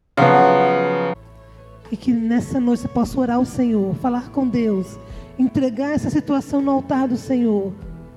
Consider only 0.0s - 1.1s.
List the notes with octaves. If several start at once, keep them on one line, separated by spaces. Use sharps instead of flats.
C#3 F3 F#3 B3